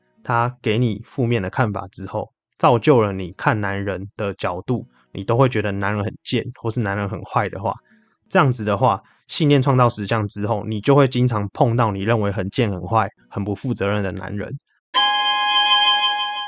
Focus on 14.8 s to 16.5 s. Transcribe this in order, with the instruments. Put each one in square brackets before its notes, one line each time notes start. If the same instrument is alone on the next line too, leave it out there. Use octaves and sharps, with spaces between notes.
[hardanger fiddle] G#5 C6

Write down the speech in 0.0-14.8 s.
他给你负面的看法之后，造就了你看男人的角度，你都会觉得男人很贱或是男人很坏的话，这样子的话，信念创造实像之后，你就会经常碰到你认为很贱、很坏、很不负责任的男人。